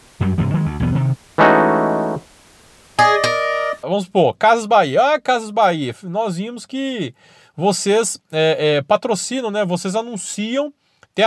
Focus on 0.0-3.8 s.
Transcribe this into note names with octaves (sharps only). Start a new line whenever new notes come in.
F#2 F#3 G3
G2 C3 E3
D#3 F#3 G#3
D2
B1 E2 B3
C3 D#3
E3 G#3 A3 C#4 D#4 F#4
G#4 D5 D#5
A#4